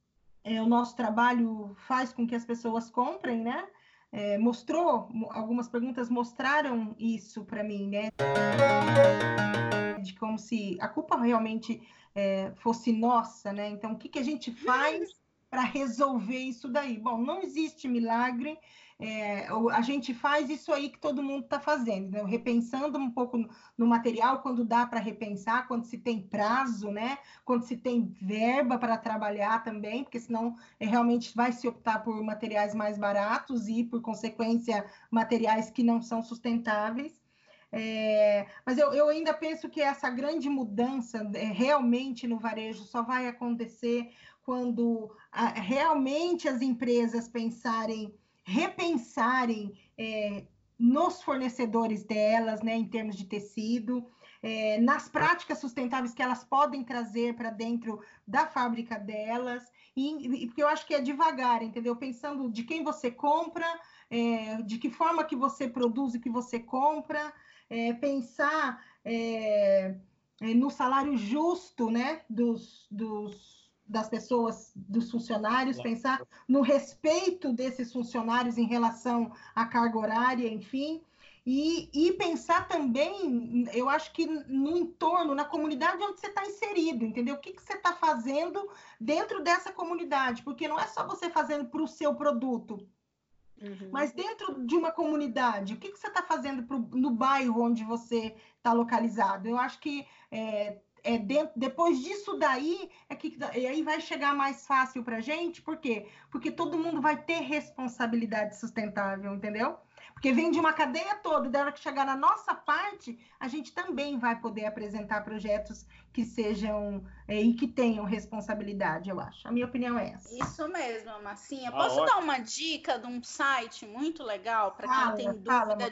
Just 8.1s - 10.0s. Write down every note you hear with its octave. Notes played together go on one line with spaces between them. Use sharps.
C#3 D#4
G#3 D#4
A#2
C#4
G#3
D#4
A#2
C#4
G#3 D#4
A#2
G#3
A#2
G#3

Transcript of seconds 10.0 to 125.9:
De como se a culpa realmente é, fosse nossa, né? Então, o que, que a gente faz para resolver isso daí? Bom, não existe milagre, é, a gente faz isso aí que todo mundo está fazendo, né? repensando um pouco no, material, quando dá para repensar, quando se tem prazo, né? quando se tem verba para trabalhar também, porque senão é, realmente vai se optar por materiais mais baratos e, por consequência, materiais que não são sustentáveis. É, mas eu, eu, ainda penso que essa grande mudança é, realmente no varejo só vai acontecer quando a, realmente as empresas pensarem repensarem é, nos fornecedores delas, né, em termos de tecido, é, nas práticas sustentáveis que elas podem trazer para dentro da fábrica delas, e, e, porque eu acho que é devagar, entendeu? Pensando de quem você compra, é, de que forma que você produz e que você compra, é, pensar é, é, no salário justo, né, dos, dos das pessoas, dos funcionários, pensar no respeito desses funcionários em relação à carga horária, enfim, e, e pensar também, eu acho que no entorno, na comunidade onde você está inserido, entendeu? O que, que você está fazendo dentro dessa comunidade, porque não é só você fazendo para o seu produto, Uhum. Mas dentro de uma comunidade, o que, que você está fazendo pro, no bairro onde você está localizado? Eu acho que é, é dentro, depois disso daí é que e aí vai chegar mais fácil para gente, por quê? Porque todo mundo vai ter responsabilidade sustentável, entendeu? Porque vem de uma cadeia toda, e da hora que chegar na nossa parte, a gente também vai poder apresentar projetos que sejam é, e que tenham responsabilidade, eu acho. A minha opinião é essa. Isso mesmo, Marcinha. Posso ah, dar uma dica de um site muito legal para quem tem dúvida fala,